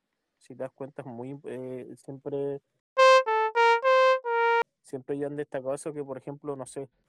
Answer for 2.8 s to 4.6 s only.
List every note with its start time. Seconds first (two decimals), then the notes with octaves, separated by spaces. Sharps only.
2.98 C5
3.27 A4
3.56 A#4
3.84 C5
4.27 A#4